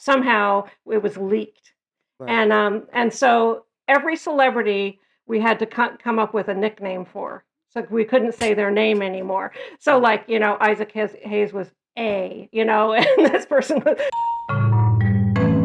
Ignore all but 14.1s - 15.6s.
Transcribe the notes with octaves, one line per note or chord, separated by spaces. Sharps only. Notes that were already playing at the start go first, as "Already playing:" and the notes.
A#5
A2 C#3 G3
F#2
G3
E3 F3 A3 C4 C#4 B4